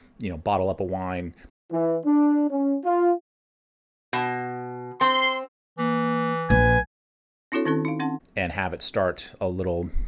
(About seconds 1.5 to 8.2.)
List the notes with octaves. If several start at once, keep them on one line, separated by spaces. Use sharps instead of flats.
E3
D4
C#4
F4
B2
C4 C6
E3 A#3
A#1 B4 G#5
C4 D4 E4 F#4 A4 C#5
D#3 C4 C#4 E4 A4
D#4 F5
C4 C#4 F#5 C6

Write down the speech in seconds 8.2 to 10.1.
and have it start a little